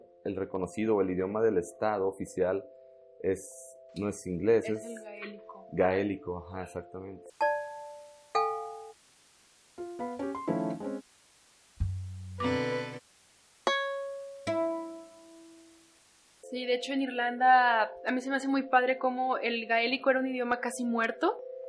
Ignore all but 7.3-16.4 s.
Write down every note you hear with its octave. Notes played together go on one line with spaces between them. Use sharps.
D5 A5
A4 F5 G5 G#5
F4
B3 F5 B5
C#4 G4
C6
D#3 F3 A3 C#4 E4
G#3 C4 C#4
F#2
B2 D3 C4 A4 B4 D6
C#5
E4